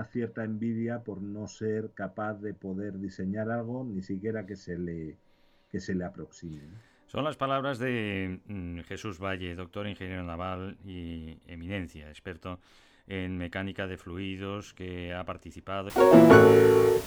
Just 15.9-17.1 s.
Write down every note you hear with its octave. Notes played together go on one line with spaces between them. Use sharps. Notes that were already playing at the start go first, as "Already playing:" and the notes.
F#4 A#4 C#5
A#2 E3 E4
A1 F#4 A4 A#4 C#6 F#6